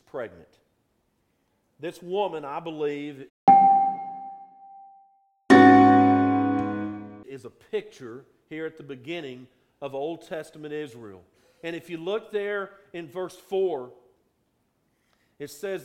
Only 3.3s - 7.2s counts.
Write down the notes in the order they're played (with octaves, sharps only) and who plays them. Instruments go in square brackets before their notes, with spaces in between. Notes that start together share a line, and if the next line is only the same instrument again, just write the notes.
[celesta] G5
[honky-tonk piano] G#2 B3 A6 [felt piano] C#4 [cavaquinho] F#4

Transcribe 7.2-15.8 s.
is a picture here at the beginning of Old Testament Israel. And if you look there in verse 4, it says